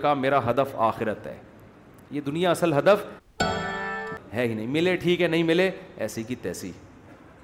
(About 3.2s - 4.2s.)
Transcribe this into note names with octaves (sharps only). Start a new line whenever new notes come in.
G3 A4 E5 F#5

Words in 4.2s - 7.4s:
ہے ہی نہیں۔ ملے ٹھیک ہے، نہیں ملے، ایسی کی تیسی۔